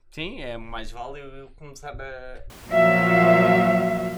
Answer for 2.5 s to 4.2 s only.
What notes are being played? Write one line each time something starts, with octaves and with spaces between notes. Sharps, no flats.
A#2 F3 F#3 F#4 E5 F5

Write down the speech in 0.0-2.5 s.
Sim, é mais vale eu começar a.